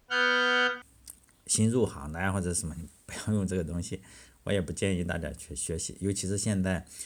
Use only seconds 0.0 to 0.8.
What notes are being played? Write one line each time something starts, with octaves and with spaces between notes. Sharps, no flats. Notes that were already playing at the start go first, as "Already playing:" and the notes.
B3 F#5 F6 G6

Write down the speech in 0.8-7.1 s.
新入行的呀，或者什么，你不要用这个东西。我也不建议大家去学习，尤其是现在